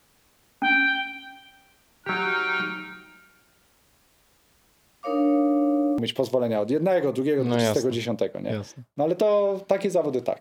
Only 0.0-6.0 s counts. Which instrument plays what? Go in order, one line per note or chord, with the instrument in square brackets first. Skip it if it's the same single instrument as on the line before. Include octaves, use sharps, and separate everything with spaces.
[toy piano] C#4 [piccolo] G5
[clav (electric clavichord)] F#3 G4 [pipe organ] D#4 G5 [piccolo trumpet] F6
[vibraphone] D4 D#4 A#4 C#5 F5 D6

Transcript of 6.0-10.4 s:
mieć pozwolenia od jednego, drugiego, No do jasne. 30, nie? Jasne. No ale to takie zawody tak.